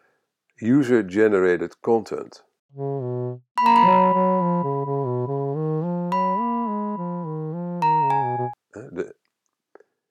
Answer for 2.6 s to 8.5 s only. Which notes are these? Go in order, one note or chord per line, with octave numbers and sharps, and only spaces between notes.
C#3
B2
A#3 B5
A#5
B5
F3
F#3
F#3
F3
C#3
C#3
B2
C#3
D#3
F3
F#3 B5
A#3
G#3
F3
D#3
F3
D#3 A#5
C#3
G#5
B2
B2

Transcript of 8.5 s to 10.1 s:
De